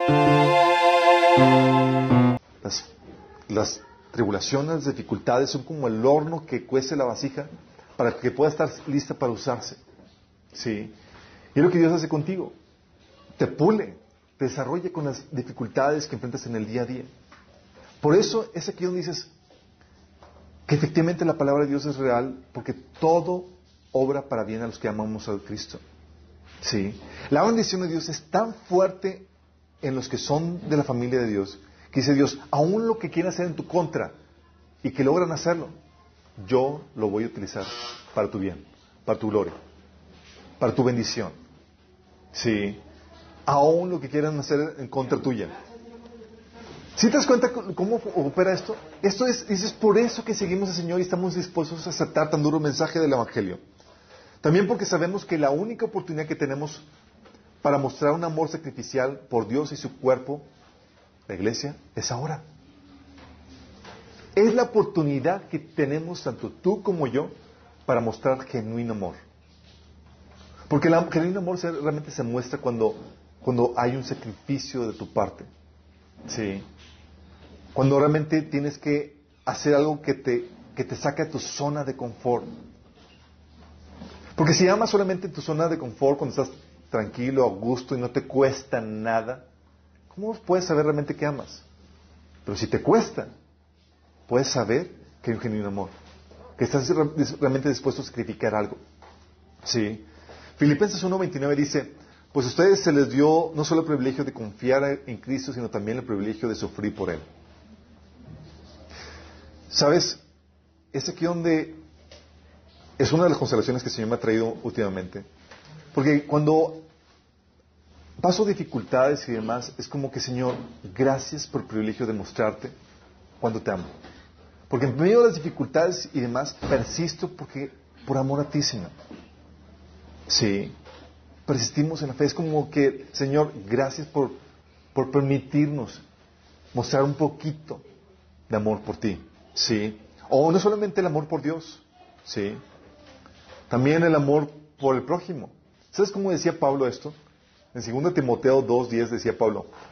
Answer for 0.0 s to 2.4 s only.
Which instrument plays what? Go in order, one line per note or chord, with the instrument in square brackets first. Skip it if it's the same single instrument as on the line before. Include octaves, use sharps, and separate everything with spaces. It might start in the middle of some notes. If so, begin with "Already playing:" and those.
Already playing: [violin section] F4 C5 F5 A5
[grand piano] D3
D3
C3
B2